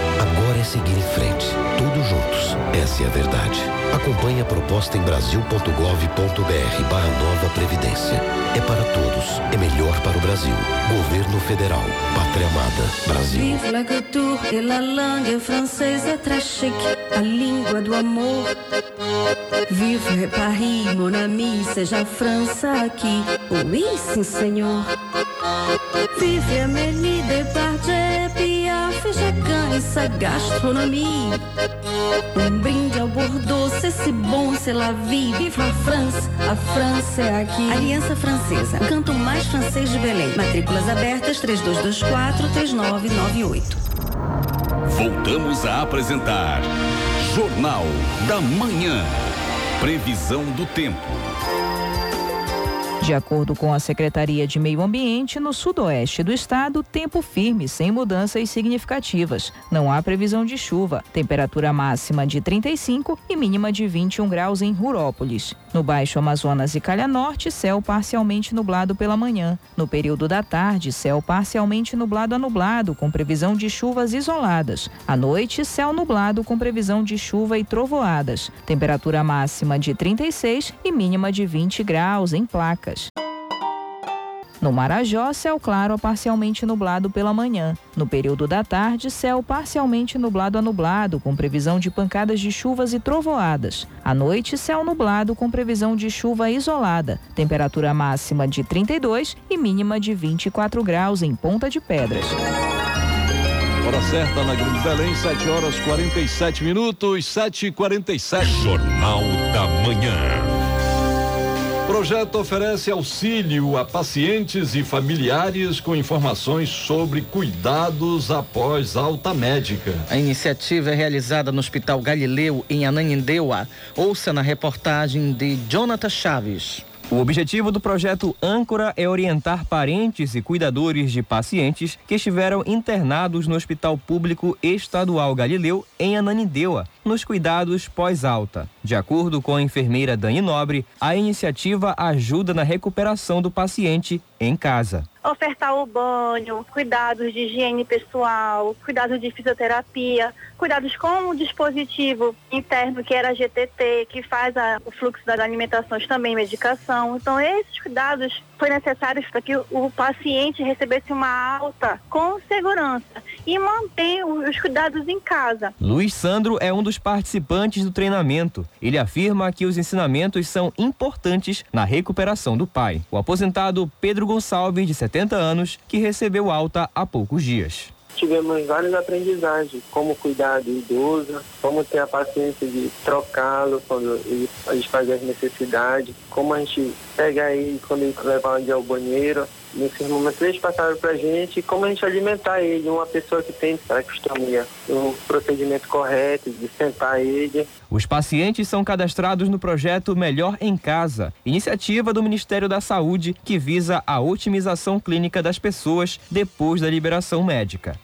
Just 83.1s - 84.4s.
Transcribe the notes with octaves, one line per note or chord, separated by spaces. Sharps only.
D#4 B5
B5
G4 A#5
G#5
G4 A5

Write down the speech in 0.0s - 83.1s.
Agora é seguir em frente, todos juntos. Essa é a verdade. Acompanhe a proposta em brasil.gov.br barra nova Previdência. É para todos, é melhor para o Brasil. Governo Federal, Pátria Amada, Brasil. Vive la culture et la langue française très chic, a língua do amor. Vive Paris, mon ami, seja a França aqui. Oui, sim, senhor. Vive Amélie Depardieu, Piaf, Jacan e sa gastronomie. Um brinde ao Bordeaux, c'est si bon, c'est la vie. Vive a France, a França é aqui. Aliança Francesa, o canto mais francês de Belém. Matrículas abertas 3224 3998. Voltamos a apresentar Jornal da Manhã. Previsão do tempo. De acordo com a Secretaria de Meio Ambiente, no sudoeste do estado, tempo firme, sem mudanças significativas. Não há previsão de chuva. Temperatura máxima de 35 e mínima de 21 graus em Rurópolis. No Baixo Amazonas e Calha Norte, céu parcialmente nublado pela manhã. No período da tarde, céu parcialmente nublado a nublado, com previsão de chuvas isoladas. À noite, céu nublado com previsão de chuva e trovoadas. Temperatura máxima de 36 e mínima de 20 graus em placas.